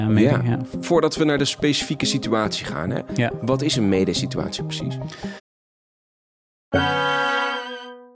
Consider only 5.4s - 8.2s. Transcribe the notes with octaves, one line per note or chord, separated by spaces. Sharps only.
F#2 D3 B3 C#4 F#5 G6